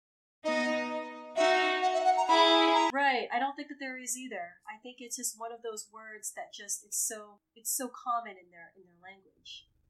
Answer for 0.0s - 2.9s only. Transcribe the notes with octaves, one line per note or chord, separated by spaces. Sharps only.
B3 D#4 D#5
D#4 F#4 E5
F#5
E5
F#5
A#5
E4 G#4 B5
A#5